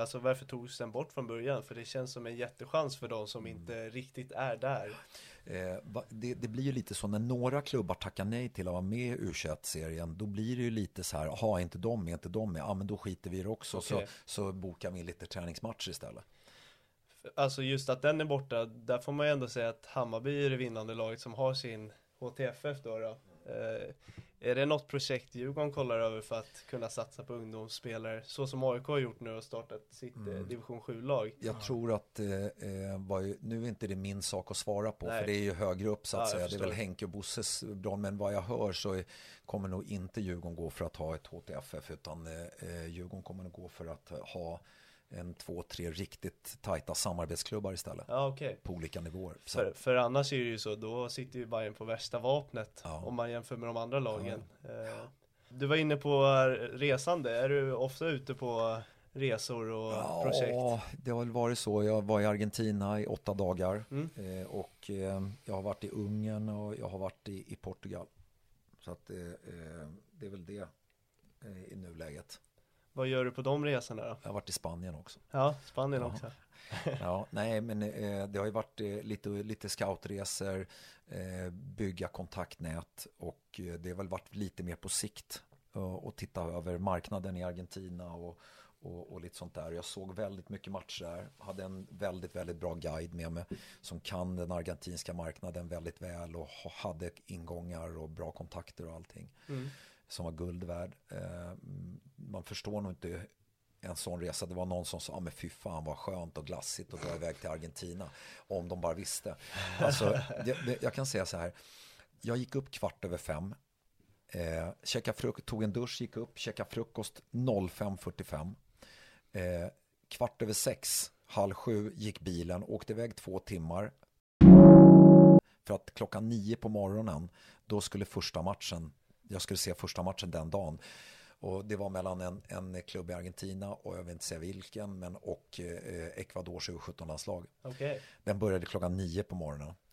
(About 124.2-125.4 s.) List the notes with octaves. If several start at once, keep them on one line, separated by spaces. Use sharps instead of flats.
D#3 F#3 G#3 C#4 E4